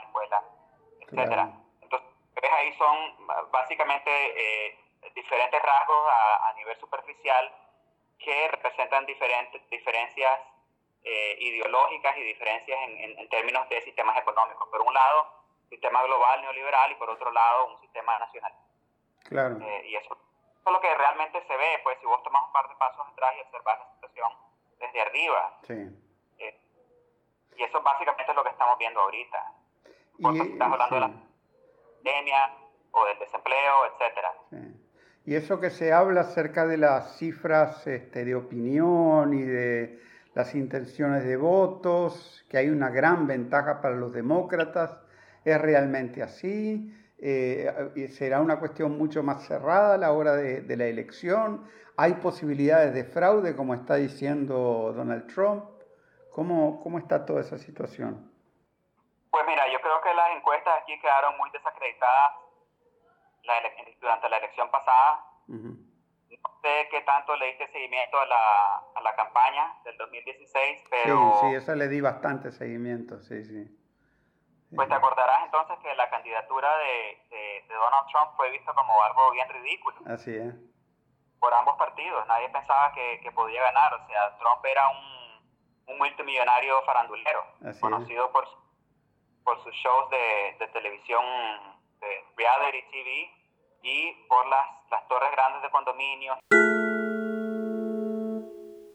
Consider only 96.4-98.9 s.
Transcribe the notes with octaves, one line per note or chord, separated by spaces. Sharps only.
A3 F4 G#4 F6 F#6 B6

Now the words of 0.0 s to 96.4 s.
la escuela, etcétera ahí son básicamente eh, diferentes rasgos a, nivel superficial que representan diferentes diferencias eh, ideológicas y diferencias en, términos de sistemas económicos. Por un lado, sistema global neoliberal y por otro lado, un sistema nacional. Claro. Eh, y eso, es lo que realmente se ve, pues si vos tomas un par de pasos atrás y observas la situación desde arriba. Sí. y eso básicamente es lo que estamos viendo ahorita. y, estás hablando de la pandemia o del desempleo, etcétera. Y eso que se habla acerca de las cifras este, de opinión y de las intenciones de votos, que hay una gran ventaja para los demócratas, ¿es realmente así? Eh, ¿Será una cuestión mucho más cerrada a la hora de, de la elección? ¿Hay posibilidades de fraude, como está diciendo Donald Trump? ¿Cómo, ¿Cómo está toda esa situación? Pues mira, yo creo que las encuestas aquí quedaron muy desacreditadas durante la elección pasada. No sé qué tanto le diste seguimiento a la, a la campaña del 2016, pero... Sí, sí, eso le di bastante seguimiento, sí, sí. Pues te acordarás entonces que la candidatura de, de, Donald Trump fue vista como algo bien ridículo. Así es. Por ambos partidos, nadie pensaba que, que podía ganar, o sea, Trump era un, un multimillonario farandulero, conocido por por sus shows de, de televisión, de reality TV, y por las, las torres grandes de condominios